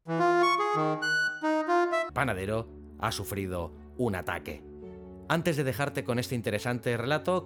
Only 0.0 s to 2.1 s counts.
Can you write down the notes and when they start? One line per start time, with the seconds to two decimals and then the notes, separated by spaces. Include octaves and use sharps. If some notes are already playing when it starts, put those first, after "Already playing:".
0.08 E3
0.19 F4
0.43 C#6
0.59 G#4
0.76 D#3
1.02 F#6
1.43 D#4
1.68 F4
1.92 E5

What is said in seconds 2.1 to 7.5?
panadero ha sufrido un ataque. Antes de dejarte con este interesante relato,